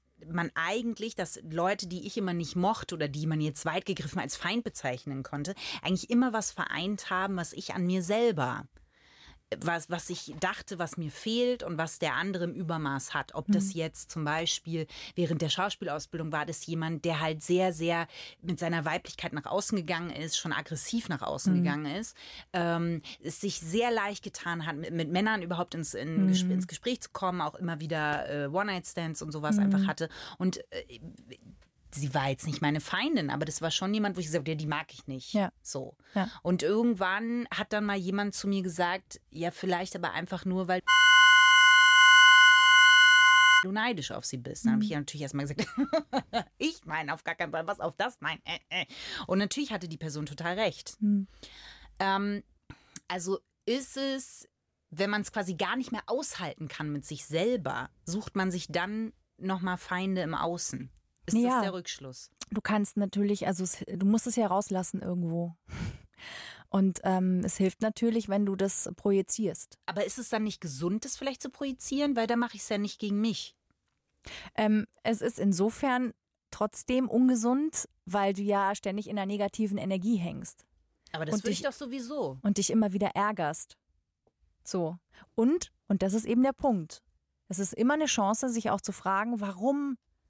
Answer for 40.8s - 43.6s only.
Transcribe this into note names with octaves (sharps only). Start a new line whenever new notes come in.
C6 F#6